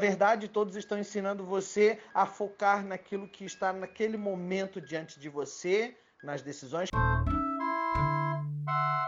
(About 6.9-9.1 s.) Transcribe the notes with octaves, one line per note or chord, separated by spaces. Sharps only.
D#1 A3 C5
C#4 D#4 E5
E4 C6
D3
E5 F#5 C6